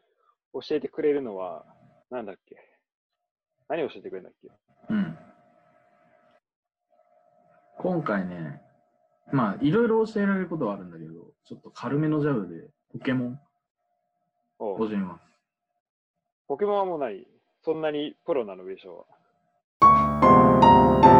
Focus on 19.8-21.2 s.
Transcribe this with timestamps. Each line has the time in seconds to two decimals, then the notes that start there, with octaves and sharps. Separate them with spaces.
19.82 D2 C#6
20.22 C3 F3 G#3 B3 C6
20.62 D2 A#5
21.03 C3 F3 A5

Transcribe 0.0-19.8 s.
教えてくれるのは、なんだっけ？何を教えてくれるんだっけ？うん。今回ね、まあ、いろいろ教えられることはあるんだけど、ちょっと軽めのジャブで、ポケモン？お教えます。ポケモンはもうない。そんなにプロなの、上昇は。